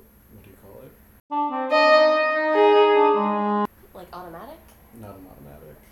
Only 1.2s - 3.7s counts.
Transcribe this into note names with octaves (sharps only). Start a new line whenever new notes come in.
D4
C4
D4 D#5
D#4
D#4
D#4 G#4
D#4
D4
G#3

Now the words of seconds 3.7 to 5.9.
Like automatic? Not an automatic.